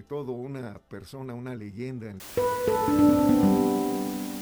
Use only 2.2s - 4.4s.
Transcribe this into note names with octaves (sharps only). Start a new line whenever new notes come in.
B4
A4
D4
D4
C4
C4
B3
G3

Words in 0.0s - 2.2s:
todo una persona, una leyenda en